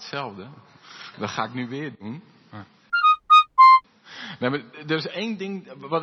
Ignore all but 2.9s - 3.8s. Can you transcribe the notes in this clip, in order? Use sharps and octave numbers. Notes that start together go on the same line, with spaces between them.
F6
D#6
D#6
C6